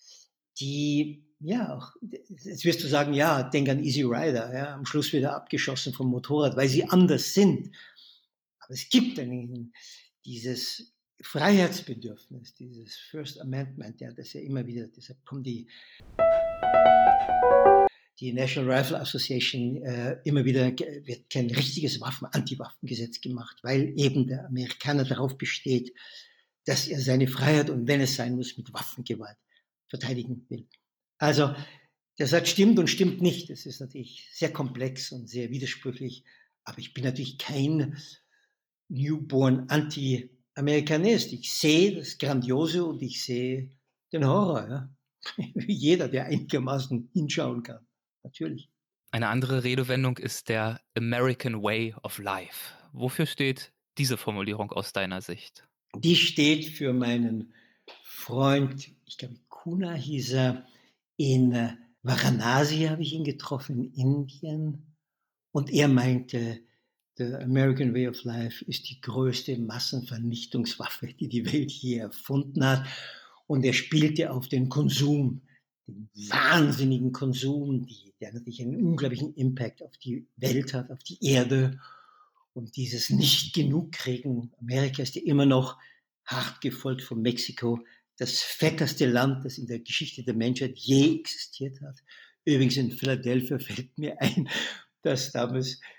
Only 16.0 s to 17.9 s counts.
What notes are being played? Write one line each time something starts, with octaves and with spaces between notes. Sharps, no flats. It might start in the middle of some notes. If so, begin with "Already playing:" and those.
E5
F#5
E5
F#5
G5
F#5
B4
C#5
G4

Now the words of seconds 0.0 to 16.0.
die, ja, auch, jetzt wirst du sagen, ja, denk an Easy Rider, ja, am Schluss wieder abgeschossen vom Motorrad, weil sie anders sind. Aber es gibt einen, dieses Freiheitsbedürfnis, dieses First Amendment, ja, das ja immer wieder, deshalb kommt die,